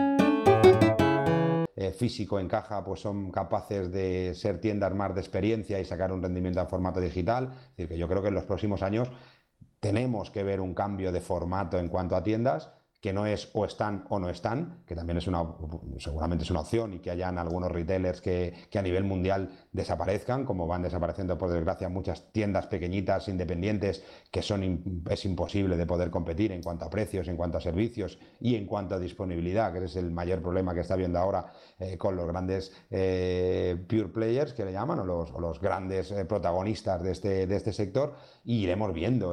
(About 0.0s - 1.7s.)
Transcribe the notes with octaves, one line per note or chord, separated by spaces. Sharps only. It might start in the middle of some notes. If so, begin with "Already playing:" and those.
Already playing: C#4
A3 D4
A2 G4
F#4
A3
E4
C#3 E4
E3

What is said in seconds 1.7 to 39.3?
eh, físico en caja, pues son capaces de ser tiendas más de experiencia y sacar un rendimiento en formato digital. Es decir, que yo creo que en los próximos años tenemos que ver un cambio de formato en cuanto a tiendas que no es o están o no están, que también es una, seguramente es una opción y que hayan algunos retailers que, a nivel mundial desaparezcan, como van desapareciendo por desgracia muchas tiendas pequeñitas, independientes, que son es imposible de poder competir en cuanto a precios, en cuanto a servicios y en cuanto a disponibilidad, que es el mayor problema que está viendo ahora eh, con los grandes eh, pure players, que le llaman, o los, grandes eh, protagonistas de este, de este sector, y iremos viendo